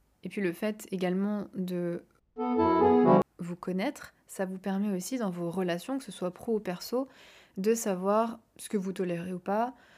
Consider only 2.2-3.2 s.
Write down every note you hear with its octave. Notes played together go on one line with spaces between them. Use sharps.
B3 A4
F#2 E4 A4 A5
B3 G#4
D3 E3 F3 G3 E4 F#4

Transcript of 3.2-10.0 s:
vous connaître, ça vous permet aussi dans vos relations, que ce soit pro ou perso, de savoir ce que vous tolérez ou pas,